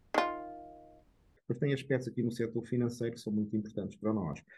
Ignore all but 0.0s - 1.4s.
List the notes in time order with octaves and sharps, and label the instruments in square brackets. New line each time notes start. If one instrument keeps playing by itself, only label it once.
[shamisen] D#3 F4